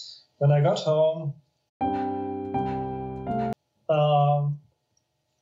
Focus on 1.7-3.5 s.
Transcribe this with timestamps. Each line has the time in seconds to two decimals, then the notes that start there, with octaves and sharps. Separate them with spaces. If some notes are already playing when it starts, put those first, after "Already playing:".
1.81 G2 G3 C4 G5
2.54 C2 C3 G3 C4 G5
3.27 C2 C3 A3 F5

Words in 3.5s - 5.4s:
um,